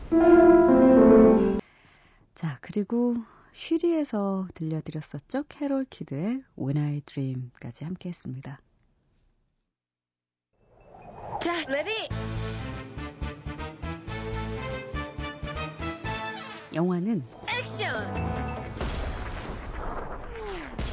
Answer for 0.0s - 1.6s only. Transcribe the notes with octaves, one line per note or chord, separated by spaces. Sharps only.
E4
F4
E4
F4
E4
C4
C4
A3
A3
G3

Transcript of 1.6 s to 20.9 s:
자, 그리고 쉬리에서 들려드렸었죠. 캐롤 키드의 When I Dream까지 함께 했습니다. 자, ready! 영화는 액션!